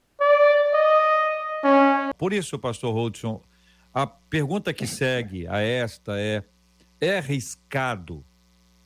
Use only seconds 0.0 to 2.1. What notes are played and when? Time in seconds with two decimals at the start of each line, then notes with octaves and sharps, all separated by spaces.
0.21 D5
0.74 D#5
1.64 C#4